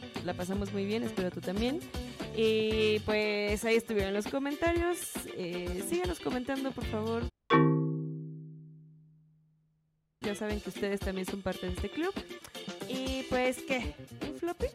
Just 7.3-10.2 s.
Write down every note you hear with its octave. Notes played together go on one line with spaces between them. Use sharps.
D#3 C4 E4 G4 A#4 C#6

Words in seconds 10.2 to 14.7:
Ya saben que ustedes también son parte de este club. Y pues, ¿qué? ¿Un floppy?